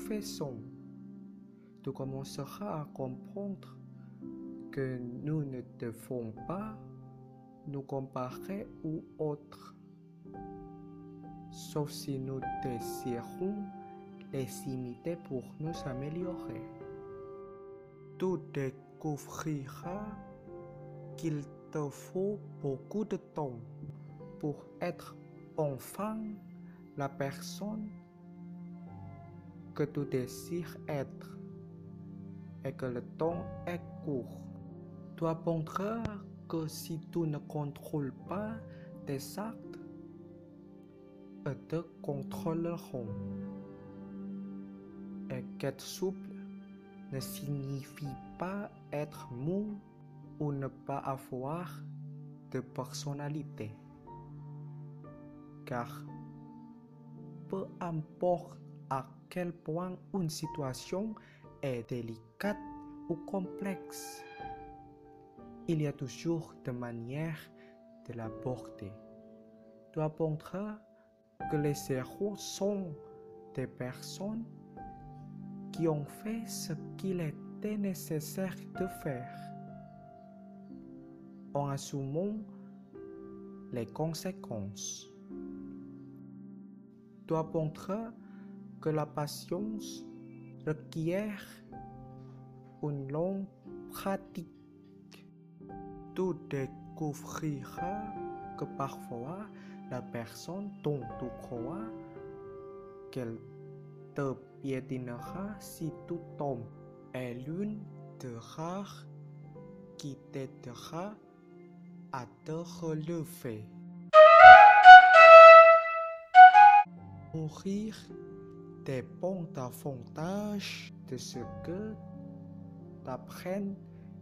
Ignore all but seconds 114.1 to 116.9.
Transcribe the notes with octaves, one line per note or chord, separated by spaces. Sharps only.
D#5
E5
F#5
G#5
F#5
E5
F#5
G#5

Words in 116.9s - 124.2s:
Mourir dépend davantage de ce que t'apprennent